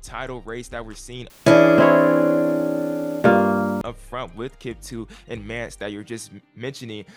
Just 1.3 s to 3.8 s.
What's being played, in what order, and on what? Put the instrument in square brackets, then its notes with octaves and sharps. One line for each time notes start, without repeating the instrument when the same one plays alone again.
[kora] E3 [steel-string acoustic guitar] C#4 D4 G#4
[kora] C4 E4 C#5
G2 A#3 F4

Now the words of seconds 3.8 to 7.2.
up front with Kiptoo and Mantz that you're just mentioning.